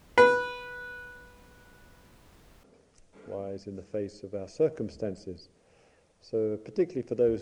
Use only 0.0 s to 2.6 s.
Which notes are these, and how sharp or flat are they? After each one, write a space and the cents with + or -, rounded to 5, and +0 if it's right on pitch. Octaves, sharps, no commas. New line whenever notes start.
B4 -10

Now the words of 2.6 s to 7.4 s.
wise in the face of our circumstances so, particularly for those